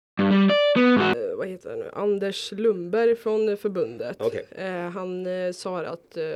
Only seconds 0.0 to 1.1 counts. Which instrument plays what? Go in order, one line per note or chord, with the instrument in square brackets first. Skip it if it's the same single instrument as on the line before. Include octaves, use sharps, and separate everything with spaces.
[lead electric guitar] G2
G3
D5
B3
G#2 F#4